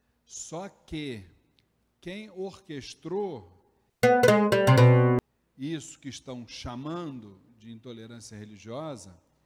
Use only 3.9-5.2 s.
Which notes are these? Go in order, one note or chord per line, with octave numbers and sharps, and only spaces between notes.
B3
B3
G#3
G3
C3
B2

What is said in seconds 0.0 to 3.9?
Só que quem orquestrou